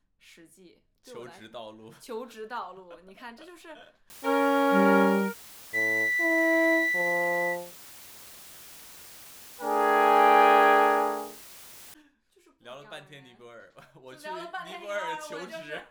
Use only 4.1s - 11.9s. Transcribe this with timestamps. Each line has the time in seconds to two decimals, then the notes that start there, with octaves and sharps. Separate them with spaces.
4.25 C#4 A#4
4.71 G3
5.73 A2 B6
6.20 E4
6.95 F3
9.62 A3 D4 G#4 A#4 G5 G#5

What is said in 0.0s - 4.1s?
实际，求来职道路。求职道路，你看这就是